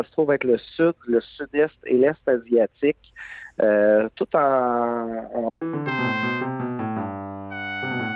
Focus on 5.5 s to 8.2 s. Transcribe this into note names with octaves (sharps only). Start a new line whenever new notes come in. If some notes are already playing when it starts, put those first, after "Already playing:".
E3
D3
C3 C5
B2
A2
B2
C3
B2
A2
G2
F#5
C3
B2
A2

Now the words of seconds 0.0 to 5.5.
se trouve être le sud, le sud-est et l'est asiatique. Euh, tout en,